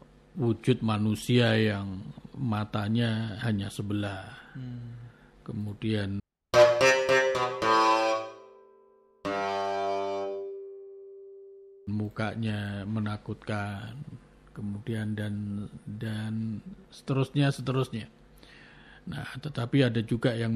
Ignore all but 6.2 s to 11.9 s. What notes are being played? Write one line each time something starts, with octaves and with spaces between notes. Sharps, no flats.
A#2
C3
C3
B2
A2
G2